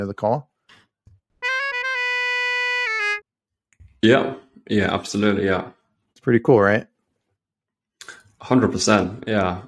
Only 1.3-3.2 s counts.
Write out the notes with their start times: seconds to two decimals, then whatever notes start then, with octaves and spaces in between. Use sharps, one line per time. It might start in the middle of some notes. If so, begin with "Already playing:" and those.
1.43 B4
1.49 C5
1.60 C#5
1.72 B4
1.83 C5
1.95 B4
2.87 A4
3.00 G#4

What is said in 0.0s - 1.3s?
of the call?